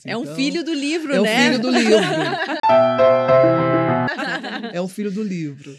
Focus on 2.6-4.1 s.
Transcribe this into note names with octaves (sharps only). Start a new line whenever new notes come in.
A5
B2 E5 G5
B2 C5 E5
C3 C5 E5
E3
C3
E3
B2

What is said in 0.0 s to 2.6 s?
É então, um filho do livro, é né? É um filho do livro.